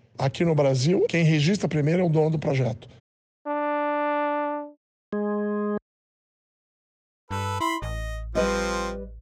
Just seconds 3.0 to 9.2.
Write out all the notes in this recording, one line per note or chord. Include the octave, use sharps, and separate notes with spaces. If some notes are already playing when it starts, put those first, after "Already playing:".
D4
G#3
G2 A4 B4
E4 B5 C6
A1 D#5
F3 G3 C4 B4 D#5